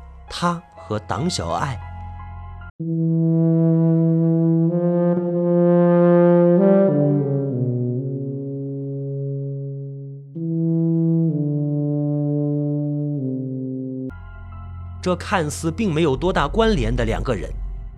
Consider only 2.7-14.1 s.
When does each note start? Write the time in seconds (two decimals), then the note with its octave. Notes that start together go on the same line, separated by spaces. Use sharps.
2.80 E3
4.69 F3
5.17 F3
6.58 G3
6.90 D3
7.21 C#3
7.52 B2
7.99 C#3
10.36 E3
11.30 D3
13.19 C3